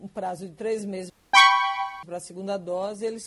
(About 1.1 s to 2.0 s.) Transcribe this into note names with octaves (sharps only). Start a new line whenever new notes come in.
G5 B5 C#6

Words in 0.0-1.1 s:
um prazo de três meses